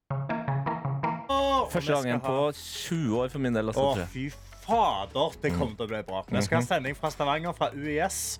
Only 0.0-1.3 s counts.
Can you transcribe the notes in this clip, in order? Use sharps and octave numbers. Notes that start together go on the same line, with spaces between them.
C#3
E3 A#3
C#3
E3 A#3
C#3
E3 A#3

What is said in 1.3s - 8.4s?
Første gangen ha- på 20 år for min del. Også, Å, fy fader, det kommer til å bli bra. Vi skal ha sending fra Stavanger, fra UiS.